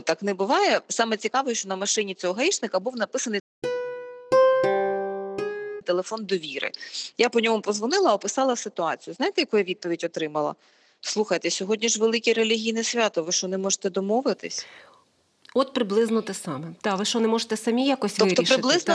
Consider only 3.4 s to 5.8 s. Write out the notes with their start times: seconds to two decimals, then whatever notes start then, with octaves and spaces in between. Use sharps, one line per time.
3.64 B4
4.32 C5
4.64 G3
5.38 G#4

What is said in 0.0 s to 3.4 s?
так не буває. Саме цікаве, що на машині цього гаїшника був написаний